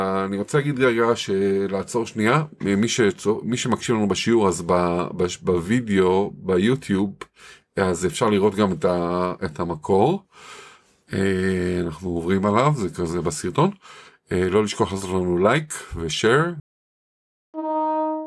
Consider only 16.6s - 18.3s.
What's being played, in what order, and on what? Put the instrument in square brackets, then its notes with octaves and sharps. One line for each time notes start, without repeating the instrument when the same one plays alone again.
[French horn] D#4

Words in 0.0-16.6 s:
אני רוצה להגיד רגע שלעצור שנייה, מי, שצור... מי שמקשיב לנו בשיעור אז ב... ב... בווידאו ביוטיוב אז אפשר לראות גם את, ה... את המקור. אה, אנחנו עוברים עליו, זה כזה בסרטון. אה, לא לשכוח לעשות לנו לייק ושאר